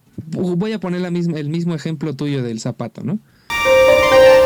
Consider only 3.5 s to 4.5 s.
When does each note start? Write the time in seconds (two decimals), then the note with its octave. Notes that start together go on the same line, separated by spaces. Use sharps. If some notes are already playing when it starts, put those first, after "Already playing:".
Already playing: A#5 D6
3.65 C5
3.88 D5
4.03 C6
4.11 C5 G5 A#5
4.26 A5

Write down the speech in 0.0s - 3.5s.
voy a poner la misma, el mismo ejemplo tuyo del zapato, ¿no?